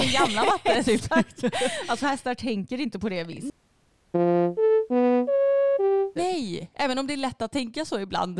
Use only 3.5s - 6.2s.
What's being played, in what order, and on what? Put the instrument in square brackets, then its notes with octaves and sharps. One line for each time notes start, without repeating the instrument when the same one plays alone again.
[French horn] F3
A4
B3
C#5
G4